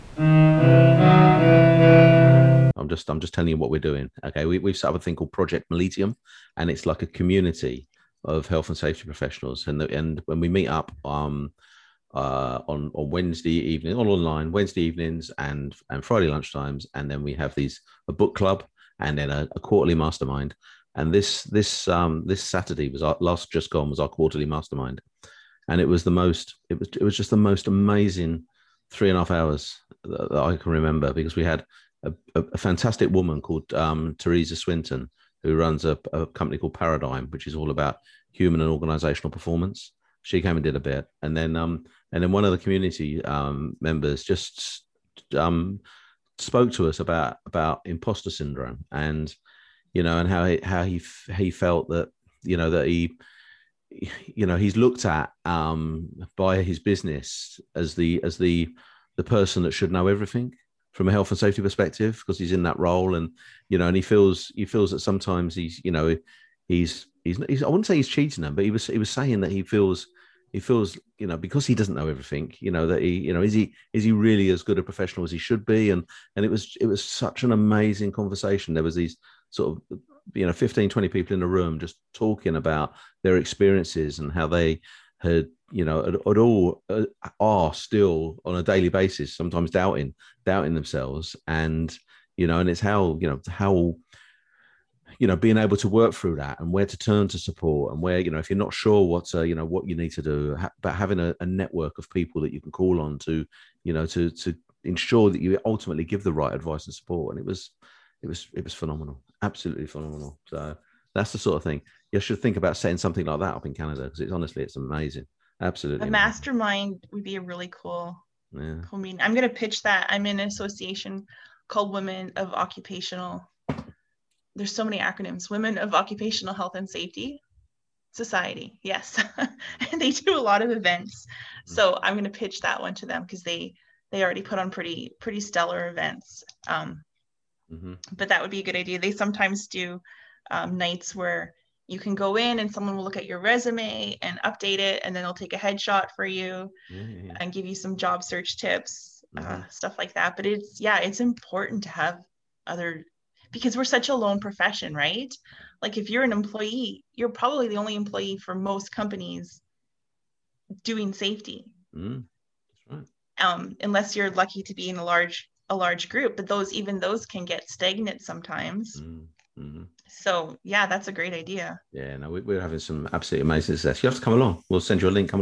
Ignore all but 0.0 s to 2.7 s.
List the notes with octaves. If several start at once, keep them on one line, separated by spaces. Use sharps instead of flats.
D#3
C3 E3
D#3 F#3
C3 E3
C3 E3
C3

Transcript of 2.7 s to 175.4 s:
I'm just I'm just telling you what we're doing. Okay, we, we've set up a thing called Project Militium, and it's like a community of health and safety professionals. And the, and when we meet up um uh, on on Wednesday evening, on online Wednesday evenings and and Friday lunchtimes, and then we have these a book club and then a, a quarterly mastermind. And this this um, this Saturday was our last just gone was our quarterly mastermind, and it was the most it was it was just the most amazing three and a half hours that, I can remember because we had a, a, a fantastic woman called um, Teresa Swinton who runs a, a company called Paradigm, which is all about human and organizational performance. She came and did a bit, and then um, and then one of the community um, members just um, spoke to us about about imposter syndrome and you know, and how he, how he he felt that you know that he you know he's looked at um, by his business as the as the the person that should know everything from a health and safety perspective because he's in that role and you know and he feels he feels that sometimes he's you know he's he's, he's I wouldn't say he's cheating them but he was he was saying that he feels he feels you know because he doesn't know everything you know that he you know is he is he really as good a professional as he should be? And and it was it was such an amazing conversation. There was these sort of you know 15 20 people in a room just talking about their experiences and how they had you know at, at all uh, are still on a daily basis sometimes doubting doubting themselves. And you know and it's how you know how you know being able to work through that and where to turn to support and where you know if you're not sure what uh, you know what you need to do ha- but having a, a, network of people that you can call on to you know to to ensure that you ultimately give the right advice and support. And it was it was it was phenomenal, absolutely phenomenal. So that's the sort of thing you should think about setting something like that up in Canada because it's honestly it's amazing, absolutely. A mastermind would be a really cool, yeah. cool meeting. I'm gonna pitch that. I'm in an association called Women of Occupational. There's so many acronyms. Women of Occupational Health and Safety Society. Yes, and they do a lot of events. Mm. So I'm gonna pitch that one to them because they they already put on pretty pretty stellar events. Um, Mm-hmm. But that would be a good idea. They sometimes do um, nights where you can go in and someone will look at your resume and update it, and then they'll take a headshot for you yeah. and give you some job search tips, uh, mm-hmm. uh, stuff like that. But it's yeah, it's important to have other because we're such a lone profession, right? Like if you're an employee, you're probably the only employee for most companies doing safety. Mm, that's right. Um, unless you're lucky to be in a large a large group, but those even those can get stagnant sometimes. Mm, mm-hmm. So yeah, that's a great idea. Yeah, no, we, are having some absolutely amazing success. You have to come along. We'll send you a link. Come